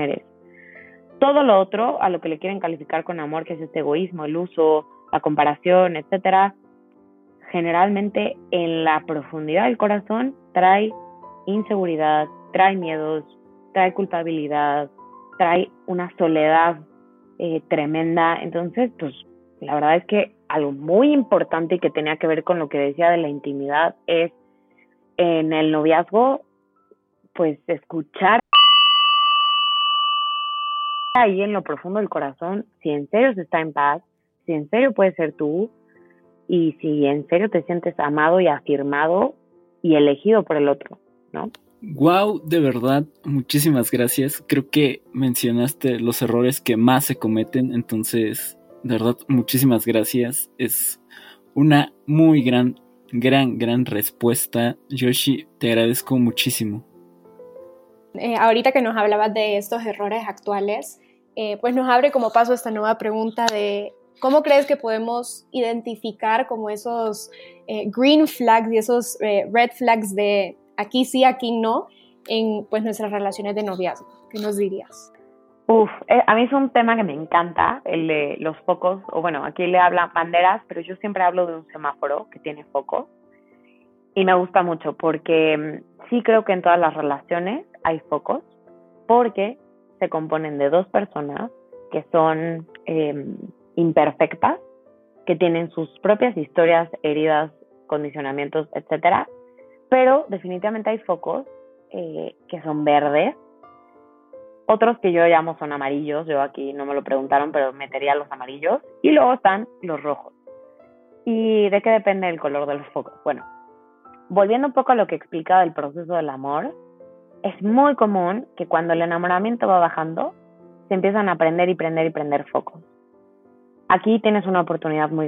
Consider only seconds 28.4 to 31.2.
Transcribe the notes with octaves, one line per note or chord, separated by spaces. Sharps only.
D6 F#7